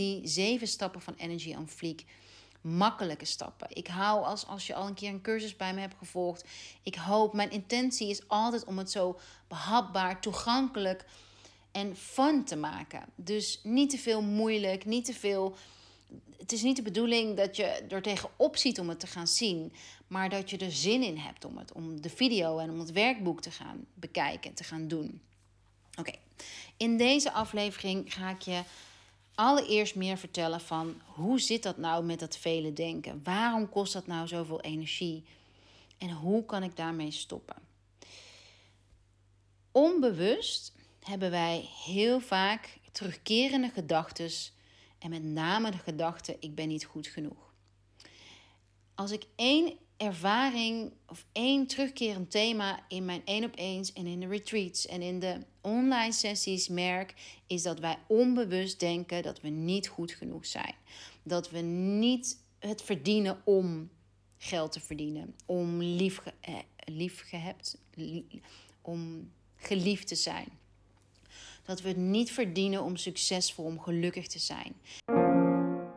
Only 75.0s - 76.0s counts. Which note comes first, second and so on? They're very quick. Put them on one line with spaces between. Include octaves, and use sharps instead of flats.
A#3 C#4 F3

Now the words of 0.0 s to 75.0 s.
die zeven stappen van Energy on. Makkelijke stappen. Ik hou als, als je al een keer een cursus bij me hebt gevolgd. Ik hoop, mijn intentie is altijd om het zo behapbaar, toegankelijk en fun te maken. Dus niet te veel moeilijk, niet te veel. Het is niet de bedoeling dat je er tegenop ziet om het te gaan zien, maar dat je er zin in hebt om het, om de video en om het werkboek te gaan bekijken, te gaan doen. Oké, in deze aflevering ga ik je allereerst meer vertellen van hoe zit dat nou met dat vele denken? Waarom kost dat nou zoveel energie? En hoe kan ik daarmee stoppen? Onbewust hebben wij heel vaak terugkerende gedachten en met name de gedachte ik ben niet goed genoeg. Als ik één ervaring of één terugkerend thema in mijn één op eens en in de retreats en in de online sessies merk, is dat wij onbewust denken dat we niet goed genoeg zijn. Dat we niet het verdienen om geld te verdienen, om lief, eh, om geliefd te zijn dat we het niet verdienen om succesvol, om gelukkig te zijn.